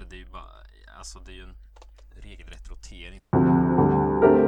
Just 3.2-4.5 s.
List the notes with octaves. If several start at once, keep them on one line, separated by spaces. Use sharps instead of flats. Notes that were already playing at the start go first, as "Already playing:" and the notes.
D2 C3 F3
D2 D3 G3
D3 A3 C4 G4 A#4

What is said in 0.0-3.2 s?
Det är ju bara, alltså det är ju en regelrätt rotering.